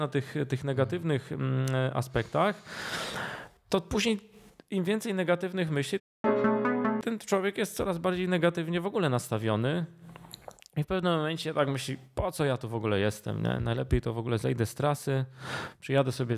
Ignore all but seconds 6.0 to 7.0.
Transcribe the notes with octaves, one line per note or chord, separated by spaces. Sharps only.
B2 G#3 A3 C#4 G#4 D#5
A3
B3
A3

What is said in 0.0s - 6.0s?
na tych, tych negatywnych mm, aspektach, to później im więcej negatywnych myśli,